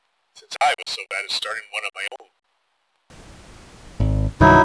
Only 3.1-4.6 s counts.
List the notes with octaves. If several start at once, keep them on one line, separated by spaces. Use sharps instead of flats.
G#1
C2 G2 D#3 F#3 D#4 E4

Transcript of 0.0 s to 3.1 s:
since I was so bad at starting one of my own.